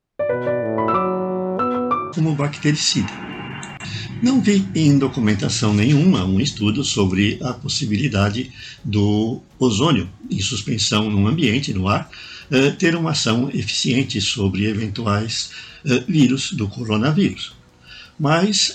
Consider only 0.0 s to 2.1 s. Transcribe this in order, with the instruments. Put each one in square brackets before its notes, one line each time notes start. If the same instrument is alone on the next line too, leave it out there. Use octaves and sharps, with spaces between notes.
[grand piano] D5
[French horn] B2 [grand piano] B4
[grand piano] D5
[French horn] A2
[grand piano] B5
E6
[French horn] F#3 [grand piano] D6
[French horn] B3 [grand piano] E6
[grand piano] E6
D6